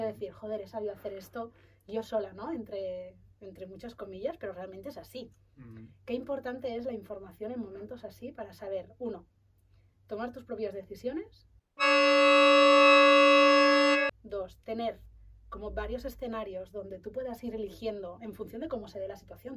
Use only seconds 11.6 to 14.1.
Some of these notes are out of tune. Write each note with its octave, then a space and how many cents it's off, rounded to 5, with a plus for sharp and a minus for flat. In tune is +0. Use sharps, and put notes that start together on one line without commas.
D4 -20 C#5 +0 E6 -35